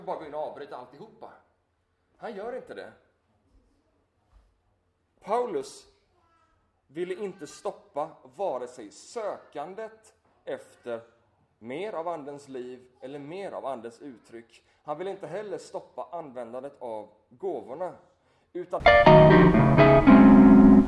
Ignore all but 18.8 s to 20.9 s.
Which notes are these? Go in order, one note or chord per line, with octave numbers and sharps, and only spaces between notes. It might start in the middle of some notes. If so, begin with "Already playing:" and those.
D5 F5
F#2 A2 D#3 F#4 D#5 A#5
D3 F3 D#4 F#4 G4
A2 C#3
C#3 D#4 G#4 E5
F#3 G#3 C4 C#4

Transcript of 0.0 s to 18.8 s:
bara gå in och avbryta alltihopa. Han gör inte det. Paulus ville inte stoppa vare sig sökandet efter mer av Andens liv eller mer av Andens uttryck. Han vill inte heller stoppa användandet av gåvorna, utan